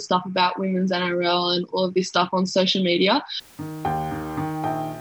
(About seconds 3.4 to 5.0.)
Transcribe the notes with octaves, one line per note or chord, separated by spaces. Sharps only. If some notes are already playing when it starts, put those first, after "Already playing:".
D#3
D#2 G5
D#3
D#3
A#1 G5